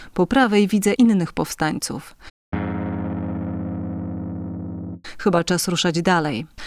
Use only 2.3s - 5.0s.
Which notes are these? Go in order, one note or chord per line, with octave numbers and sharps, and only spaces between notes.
F2 G#2